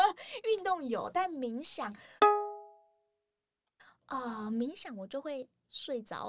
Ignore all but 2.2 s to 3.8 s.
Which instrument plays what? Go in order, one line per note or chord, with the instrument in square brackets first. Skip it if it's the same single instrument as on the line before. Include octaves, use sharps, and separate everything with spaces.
[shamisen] G#4 E5 G#5